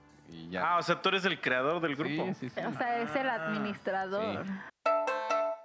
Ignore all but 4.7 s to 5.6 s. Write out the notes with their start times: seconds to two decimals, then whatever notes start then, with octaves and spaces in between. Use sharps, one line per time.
4.86 D3 E5
5.07 A3 C5
5.30 D3 E5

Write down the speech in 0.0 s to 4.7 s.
y ya. Ah, o sea, tú eres el creador del grupo. Sí, sí, sí. O sea, es el Ah, administrador.